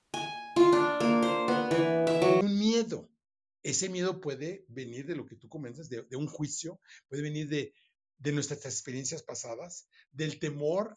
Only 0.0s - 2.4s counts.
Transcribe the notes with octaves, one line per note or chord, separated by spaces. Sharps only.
G#5
F4
D4
A#3
C5
B3
E3
E5
F#3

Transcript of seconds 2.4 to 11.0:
un miedo. Ese miedo puede venir de lo que tú comentas, de, un juicio, puede venir de, nuestras experiencias pasadas, del temor